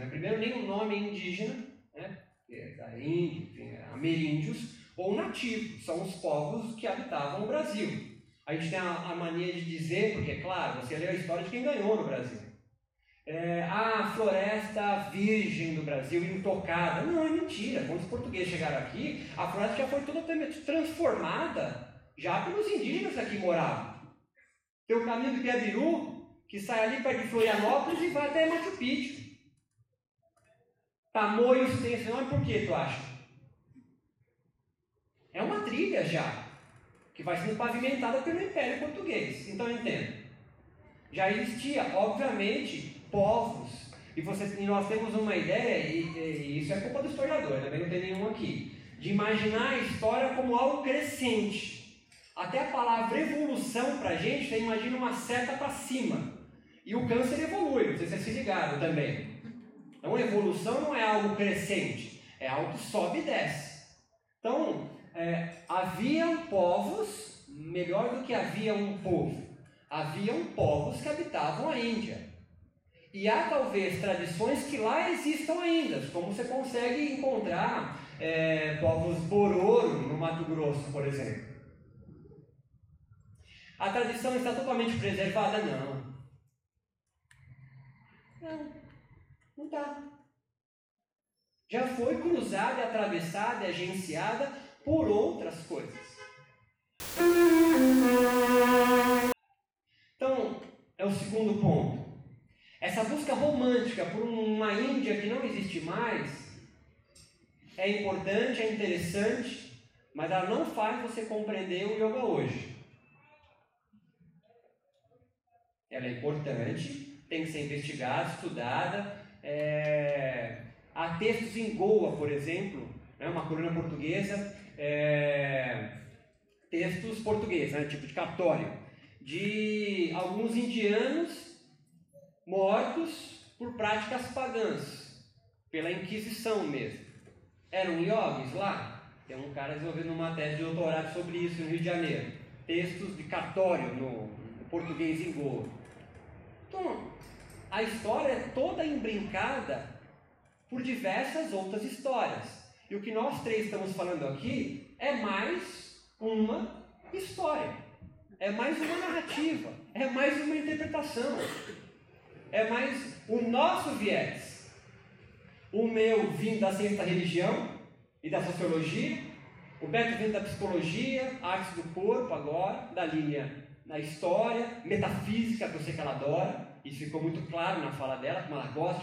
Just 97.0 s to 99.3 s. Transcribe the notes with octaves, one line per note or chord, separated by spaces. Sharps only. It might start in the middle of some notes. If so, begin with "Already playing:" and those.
F4
E4
C4
B3